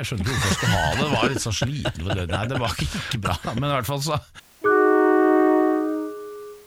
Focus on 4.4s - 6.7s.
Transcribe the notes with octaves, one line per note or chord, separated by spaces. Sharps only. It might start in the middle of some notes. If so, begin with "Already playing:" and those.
D#4 F#4 G#4 D6 F#6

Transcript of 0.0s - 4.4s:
Jeg skjønner ikke hvorfor jeg skulle ha det. Det var litt sånn sliten det. Nei, det var ikke, ikke bra. Men, i hvert fall så,